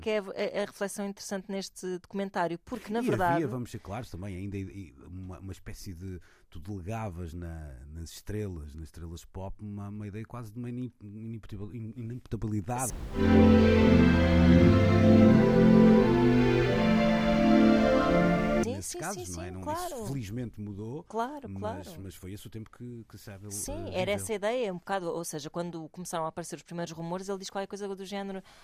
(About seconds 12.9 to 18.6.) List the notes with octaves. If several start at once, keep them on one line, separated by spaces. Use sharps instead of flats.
F2 D3 A3 C4 G4 B4
A4 C5
E2 C3 F3 B3 E4 C5 E5
G2 E3 A3 C4 F4
C3 F3 A3 G4 B4
B2 B3 F4 A4
G4 B4
D3 F3 A3 E4 D5 F5
D5 F5
D3 A3 C4 E4
C5 E5
D3 F3 A3 D5 F5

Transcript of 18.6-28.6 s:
sim, nesses sim, casos, sim, não é? Não, claro. Isso felizmente mudou. Claro, mas, claro. Mas foi esse o tempo que, que Savile. Sim, uh, era essa ideia, um bocado. Ou seja, quando começaram a aparecer os primeiros rumores, ele diz qualquer coisa do género: